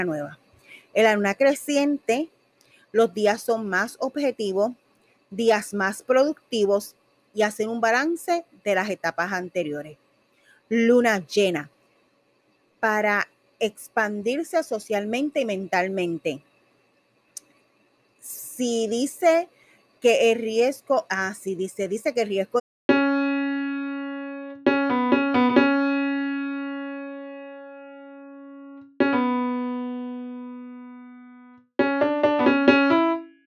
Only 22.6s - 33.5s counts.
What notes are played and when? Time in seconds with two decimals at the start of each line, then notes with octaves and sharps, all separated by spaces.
22.89 C#4
24.66 C#4
24.89 B3
25.12 C#4
25.34 B3
25.49 B3
25.56 C#4
29.00 C#4
29.13 B3
31.79 C#4
32.01 D4
32.23 D4
32.39 B3
32.46 C#4
32.68 C#4
32.90 E4